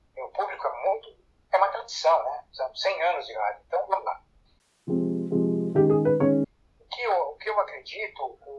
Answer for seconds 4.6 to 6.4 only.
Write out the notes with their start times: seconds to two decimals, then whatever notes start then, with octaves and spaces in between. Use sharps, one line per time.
4.87 C3 F3 G#3 C4
5.30 C3 F3 G#3 C4
5.75 D#3 G#3 C#4 G4
5.90 G#4
6.05 B4
6.20 D#3 G#3 C#4 C#5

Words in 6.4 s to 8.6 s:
O que eu, o que eu acredito,